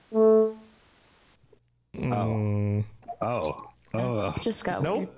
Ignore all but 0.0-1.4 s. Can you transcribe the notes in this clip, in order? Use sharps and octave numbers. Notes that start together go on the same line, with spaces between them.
A3